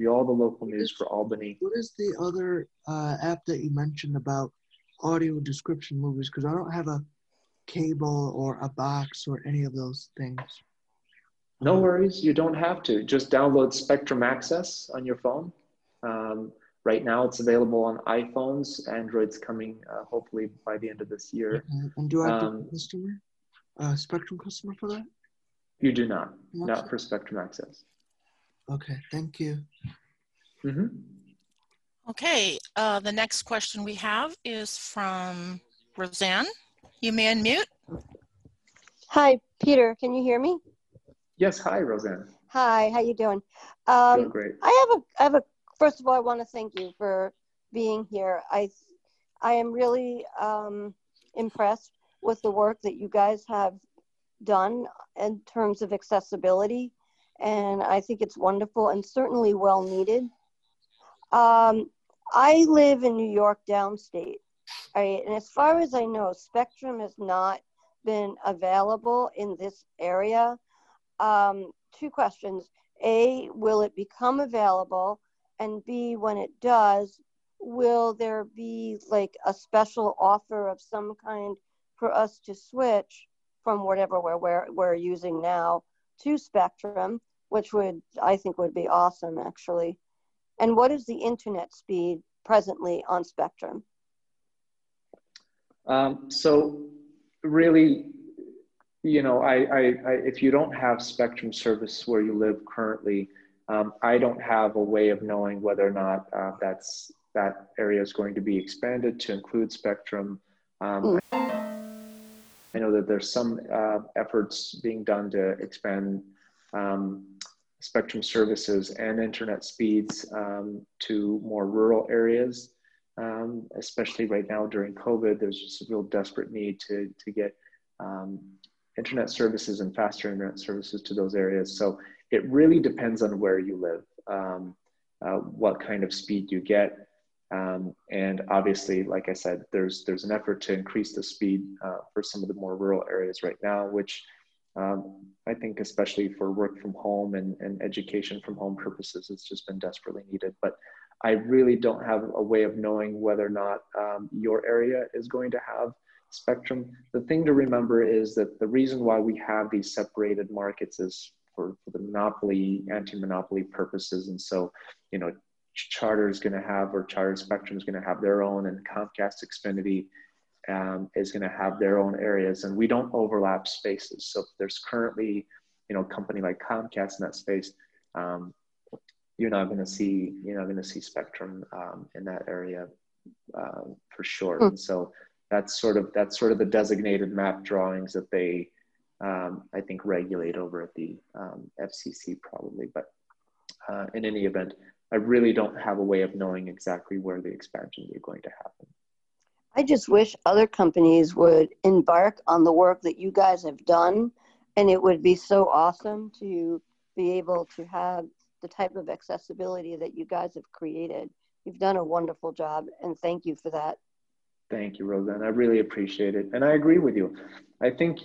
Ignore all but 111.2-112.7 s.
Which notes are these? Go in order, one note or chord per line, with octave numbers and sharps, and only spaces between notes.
A#3 C4 A5 A#5
A3 D#5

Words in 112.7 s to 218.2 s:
I know that there's some uh, efforts being done to expand um, Spectrum services and internet speeds um, to more rural areas, um, especially right now during COVID. There's just a real desperate need to to get um, internet services and faster internet services to those areas. So it really depends on where you live, um, uh, what kind of speed you get. Um, and obviously, like I said, there's there's an effort to increase the speed uh, for some of the more rural areas right now, which um, I think, especially for work from home and, and education from home purposes, it's just been desperately needed. But I really don't have a way of knowing whether or not um, your area is going to have spectrum. The thing to remember is that the reason why we have these separated markets is for, for the monopoly, anti-monopoly purposes. And so, you know, Charter is going to have, or Charter Spectrum is going to have their own, and Comcast Xfinity um, is going to have their own areas, and we don't overlap spaces. So if there's currently, you know, a company like Comcast in that space, um, you're not going to see, you're not going to see Spectrum um, in that area uh, for sure. Mm. And so that's sort of that's sort of the designated map drawings that they, um, I think, regulate over at the um, FCC probably. But uh, in any event, I really don't have a way of knowing exactly where the expansions are going to happen. I just wish other companies would embark on the work that you guys have done And it would be so awesome to be able to have the type of accessibility that you guys have created. You've done a wonderful job, and thank you for that. Thank you, Roseanne. I really appreciate it. And I agree with you. I think,